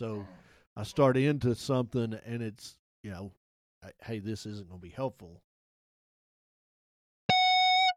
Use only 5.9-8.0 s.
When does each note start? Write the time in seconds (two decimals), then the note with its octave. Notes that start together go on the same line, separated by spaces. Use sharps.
7.30 F#5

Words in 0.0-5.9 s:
So I start into something and it's you know, I- hey, this isn't going to be helpful.